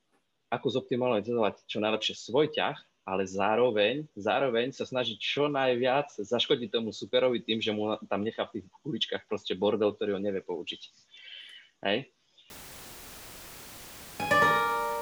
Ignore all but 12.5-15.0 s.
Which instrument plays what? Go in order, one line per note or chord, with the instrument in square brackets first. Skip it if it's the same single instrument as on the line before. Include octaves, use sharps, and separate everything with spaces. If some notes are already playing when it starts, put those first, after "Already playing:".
[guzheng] G#5
D5
A#4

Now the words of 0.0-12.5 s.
ako zoptimalizovať čo najlepšie svoj ťah, ale zároveň, zároveň sa snažiť čo najviac zaškodiť tomu superovi tým, že mu tam nechá v tých kuličkách proste bordel, ktorý ho nevie použiť. Hej.